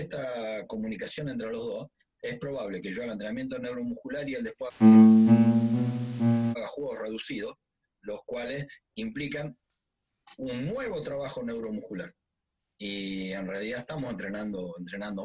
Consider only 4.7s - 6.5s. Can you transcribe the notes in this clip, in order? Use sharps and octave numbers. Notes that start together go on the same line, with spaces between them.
A2
A#2
B2
A#2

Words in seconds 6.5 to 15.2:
haga juegos reducidos, los cuales implican un nuevo trabajo neuromuscular. Y en realidad estamos entrenando, entrenando